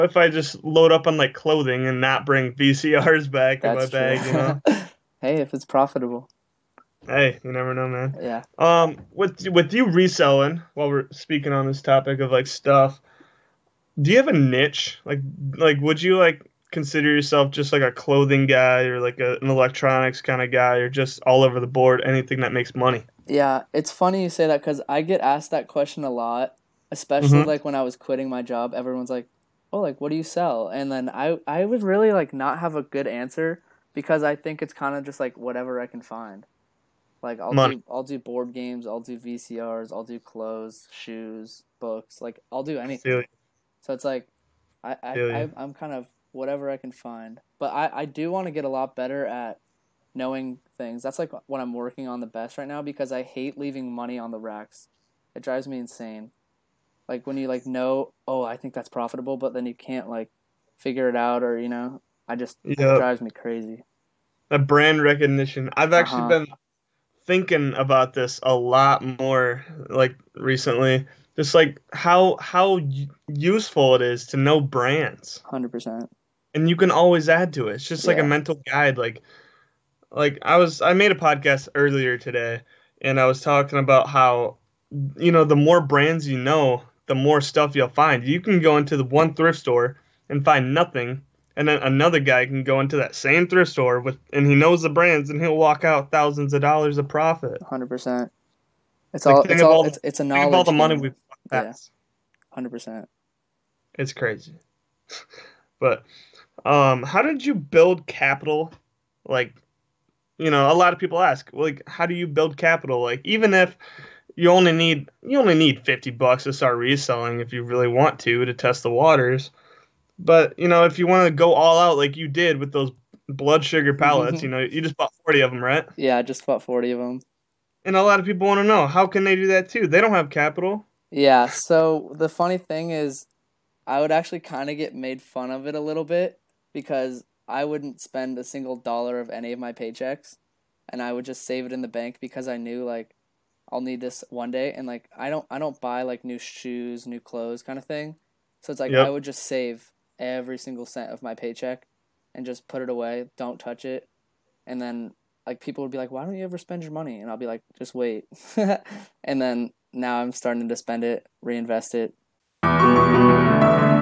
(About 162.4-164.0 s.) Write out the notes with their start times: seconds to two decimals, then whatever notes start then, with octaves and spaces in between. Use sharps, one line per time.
162.63 E2 D6
162.80 B2 G3 B3 C#6
162.96 E2 C#6
163.12 B2 G3 B3
163.29 E2
163.45 D3 A3
163.61 E2 E5
163.78 D3 A3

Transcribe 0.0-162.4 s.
If I just load up on like clothing and not bring VCRs back in my That's bag, you know. hey, if it's profitable. Hey, you never know, man. Yeah. Um, with with you reselling, while we're speaking on this topic of like stuff, do you have a niche? Like, like would you like consider yourself just like a clothing guy or like a, an electronics kind of guy or just all over the board, anything that makes money? Yeah, it's funny you say that because I get asked that question a lot, especially Mhm. like when I was quitting my job. Everyone's like, "Oh, like what do you sell?" And then I I would really like not have a good answer because I think it's kind of just like whatever I can find. Like I'll Money. do I'll do board games, I'll do VCRs, I'll do clothes, shoes, books. Like I'll do anything. So it's like, I, I, I I'm kind of whatever I can find. But I, I do want to get a lot better at knowing things. That's like what I'm working on the best right now because I hate leaving money on the racks. It drives me insane. Like when you like know, oh, I think that's profitable, but then you can't like figure it out or you know, I just it Yep. drives me crazy. That brand recognition. I've actually Uh-huh. been thinking about this a lot more like recently. Just like how how useful it is to know brands. Hundred percent. and you can always add to it. It's just like Yeah. a mental guide. Like, like I was, I made a podcast earlier today, and I was talking about how, you know, the more brands you know, the more stuff you'll find. You can go into the one thrift store and find nothing, and then another guy can go into that same thrift store with, and he knows the brands, and he'll walk out thousands of dollars of profit. Hundred percent. It's Like, all it's all all- it's, it's a Think knowledge. of all the money we've Yeah. passed. Hundred percent. It's crazy. but um how did you build capital? Like you know, a lot of people ask, like how do you build capital? Like even if you only need you only need 50 bucks to start reselling if you really want to to test the waters. But, you know, if you want to go all out like you did with those blood sugar mhm. pallets, you know, you just bought 40 of them, right? Yeah, I just bought forty of them. And a lot of people want to know, how can they do that too? They don't have capital. Yeah, so the funny thing is, I would actually kind of get made fun of it a little bit because I wouldn't spend a single dollar of any of my paychecks and I would just save it in the bank because I knew like I'll need this one day and like I don't I don't buy like new shoes, new clothes kind of thing. So it's like Yep. I would just save every single cent of my paycheck and just put it away, don't touch it. And then like people would be like, "Why don't you ever spend your money?" And I'll be like, "Just wait." and then now I'm starting to spend it, reinvest it,